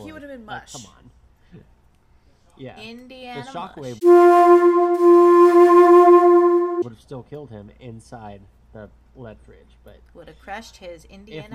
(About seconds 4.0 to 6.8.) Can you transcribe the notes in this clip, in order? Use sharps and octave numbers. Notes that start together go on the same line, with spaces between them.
F4
F4